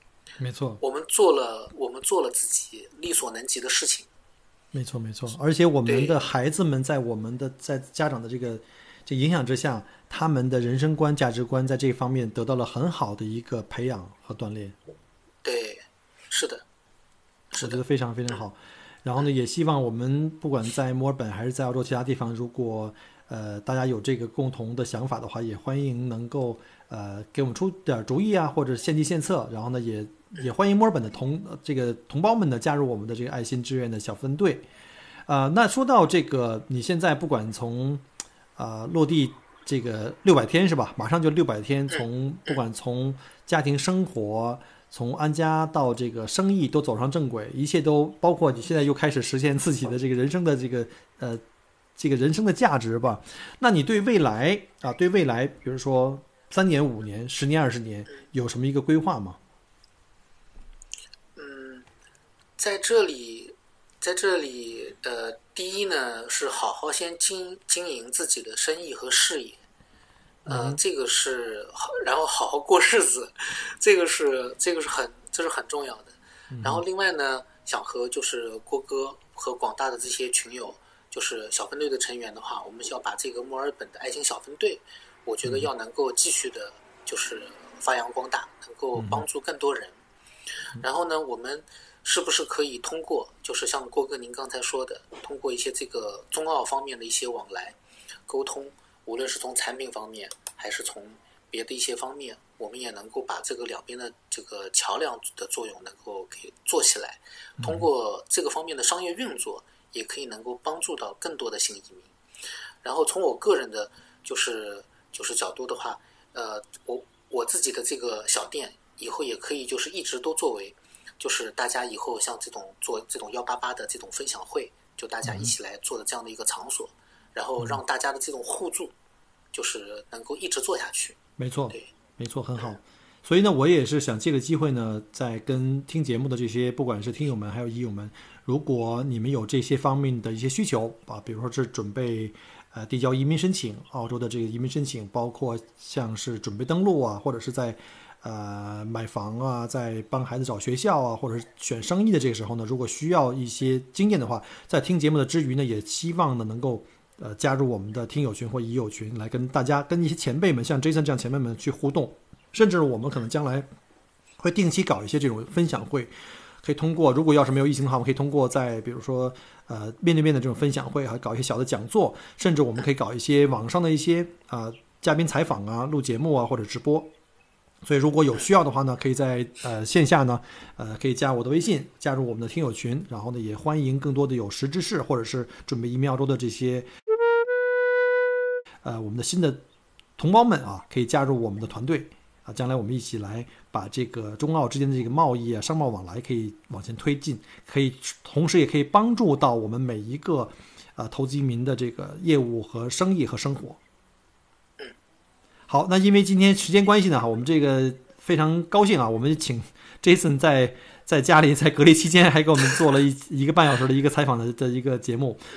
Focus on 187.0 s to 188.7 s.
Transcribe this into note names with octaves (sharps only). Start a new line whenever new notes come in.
A4
A#4
B4